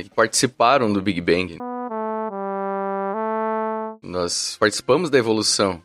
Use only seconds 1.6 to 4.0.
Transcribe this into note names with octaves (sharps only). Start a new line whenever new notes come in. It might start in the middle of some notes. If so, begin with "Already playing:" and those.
Already playing: B3
A3
G3
A3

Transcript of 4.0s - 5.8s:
Nós participamos da evolução.